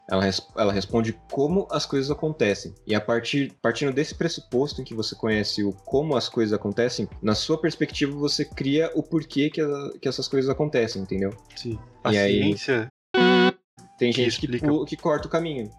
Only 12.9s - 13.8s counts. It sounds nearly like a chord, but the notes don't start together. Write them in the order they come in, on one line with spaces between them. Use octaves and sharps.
F#4 B3 F#3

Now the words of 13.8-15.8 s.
Aí, tem gente que, explica... que, que, corta o caminho.